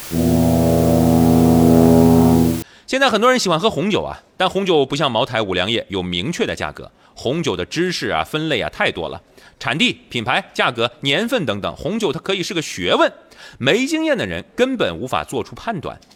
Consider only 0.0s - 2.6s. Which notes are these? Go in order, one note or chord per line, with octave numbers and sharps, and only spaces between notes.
E2 A#2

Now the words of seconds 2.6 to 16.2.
现在很多人喜欢喝红酒啊，但红酒不像茅台、五粮液有明确的价格。红酒的知识啊、分类啊太多了，产地、品牌、价格、年份等等，红酒它可以是个学问，没经验的人根本无法做出判断。